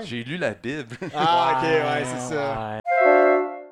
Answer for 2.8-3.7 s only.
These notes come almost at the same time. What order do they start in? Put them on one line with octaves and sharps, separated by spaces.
F5 C5 E5 F#4 D4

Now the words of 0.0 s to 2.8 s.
J'ai lu la Bible. Ah, ok, ouais, c'est ça.